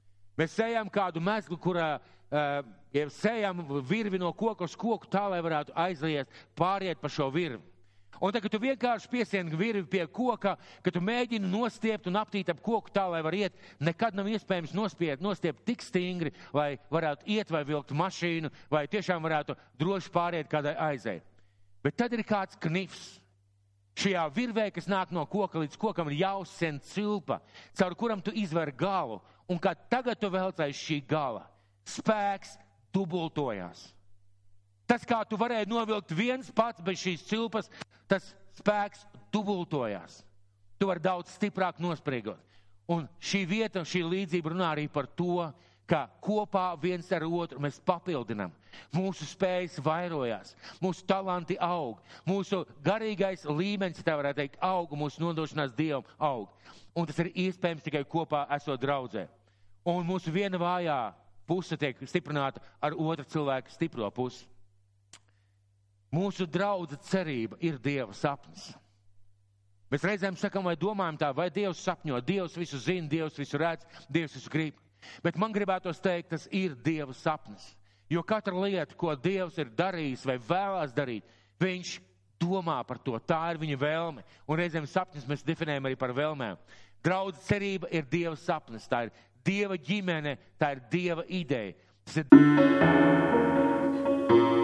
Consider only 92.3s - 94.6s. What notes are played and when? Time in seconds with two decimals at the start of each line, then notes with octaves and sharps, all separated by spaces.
92.32 D3
92.57 C#4
92.81 E2
93.06 C#4
93.31 A#3
93.56 C#4
93.80 C#4
94.05 C#4
94.29 A#2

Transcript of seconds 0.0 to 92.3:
Mēs sējām kādu mezglu, kurā uh, ja sējām virvi no koka uz koku tā, lai varētu aiziet, pāriet pa šo virvi. Un tad, kad tu vienkārši piesieni virvi pie koka, kad tu mēģini nostiept un aptīt ap koku tā, lai var iet, nekad nav iespējams nospiet, nostiept tik stingri, lai varētu iet vai vilkt mašīnu, vai tiešām varētu droši pāriet kādai aizēt. Bet tad ir kāds knifs. Šajā virvē, kas nāk no koka līdz kokam, ir jāuzsien cilpa, caur kuram tu izver galu, un kad tagad tu velc aiz šī gala, spēks dubultojās. Tas, kā tu varēji novilkt viens pats bez šīs cilpas, tas spēks dubultojās. Tu vari daudz stiprāk nospriegot. Un šī vieta, šī līdzība runā arī par to, ka kopā viens ar otru mēs papildinām. Mūsu spējas vairojās, mūsu talanti aug, mūsu garīgais līmenis, tā varētu teikt, aug, mūsu nodošanās Dievam aug. Un tas ir iespējams tikai kopā esot draudzē. Un mūsu viena vājā puse tiek stiprināta ar otru cilvēku stipro pusi. Mūsu draudza cerība ir Dieva sapnis. Mēs reizēm sakam vai domājam tā, vai Dievs sapņo, Dievs visu zina, Dievs visu redz, Dievs visu grib. Bet man gribētos teikt, tas ir Dieva sapnis. Jo katra lieta, ko Dievs ir darījis vai vēlās darīt, viņš domā par to. Tā ir viņa vēlme. Un reizēm sapnis mēs definējam arī par vēlmēm. Draudz cerība ir Dieva sapnis, tā ir Dieva ģimene, tā ir Dieva ideja, tas ir